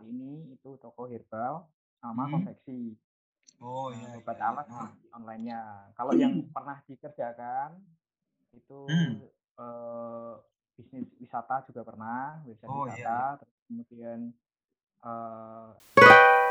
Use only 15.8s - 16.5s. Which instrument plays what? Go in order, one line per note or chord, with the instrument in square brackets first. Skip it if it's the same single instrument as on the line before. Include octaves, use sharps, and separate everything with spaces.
[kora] C#5
B4
D#5
G5